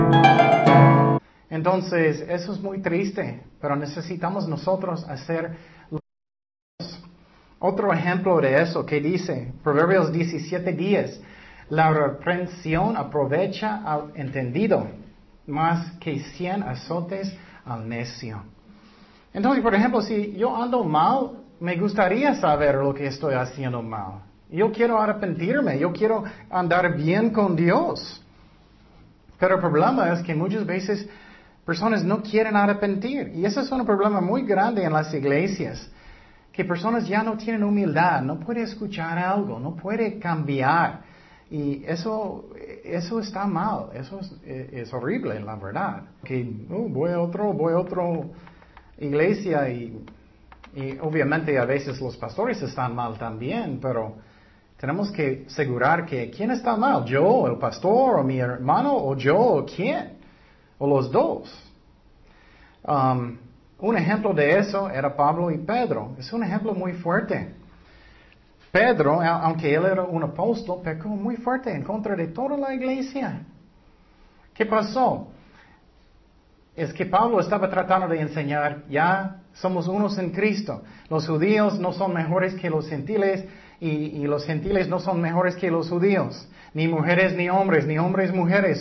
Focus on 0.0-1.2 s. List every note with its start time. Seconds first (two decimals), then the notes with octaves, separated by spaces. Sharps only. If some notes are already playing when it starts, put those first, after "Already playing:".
Already playing: C#3 E3 A3
0.13 G#5
0.24 G5
0.39 F5
0.52 F5
0.66 C#3 E3 A3 C#5